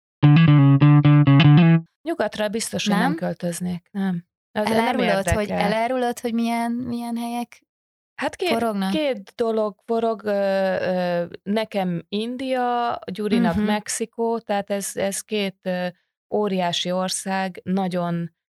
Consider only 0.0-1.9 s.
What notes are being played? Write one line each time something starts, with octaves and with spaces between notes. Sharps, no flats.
D3
E3
D3
C#3
D3
D3
C#3
E3
D3
F3
E3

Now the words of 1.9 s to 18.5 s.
Nyugatra biztosan nem, nem költöznék, nem. Az elárulod, nem hogy, elárulod, hogy milyen, milyen helyek Hát két, forognak? két dolog forog, nekem India, Gyurinak uh-huh. Mexikó, tehát ez, ez két óriási ország, nagyon